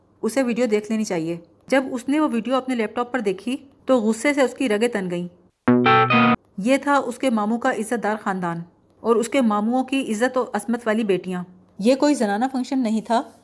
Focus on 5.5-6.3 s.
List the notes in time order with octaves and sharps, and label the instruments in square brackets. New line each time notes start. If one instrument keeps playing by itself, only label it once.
[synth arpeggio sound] B2
[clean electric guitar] A4 G5
A#3 B3 D#5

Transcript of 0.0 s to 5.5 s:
اسے ویڈیو دیکھ لینی چاہیے۔ جب اس نے وہ ویڈیو اپنے لیپ ٹاپ پر دیکھی تو غصے سے اس کی رگیں تن گئیں۔